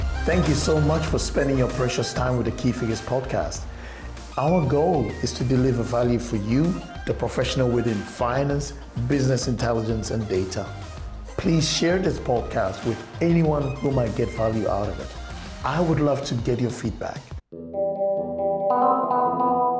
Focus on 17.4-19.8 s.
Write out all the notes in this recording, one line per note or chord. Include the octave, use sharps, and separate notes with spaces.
E2
G3
G3
E2
G3
G3
B3
G3 C4
E3
B3
F2
B3
E3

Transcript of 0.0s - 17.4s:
Thank you so much for spending your precious time with the Key Figures podcast. Our goal is to deliver value for you the professional within finance, business intelligence, and data. Please share this podcast with anyone who might get value out of it. I would love to get your feedback.